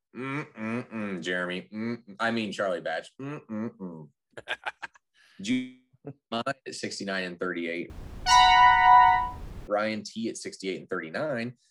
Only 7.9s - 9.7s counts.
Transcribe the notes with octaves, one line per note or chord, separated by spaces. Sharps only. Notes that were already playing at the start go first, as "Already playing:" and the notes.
F#5 A#5 B5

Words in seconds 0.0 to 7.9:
Mm-mm-mm, Jeremy. Mm, I mean, Charlie Batch. Mm-mm-mm. At 69 and 38.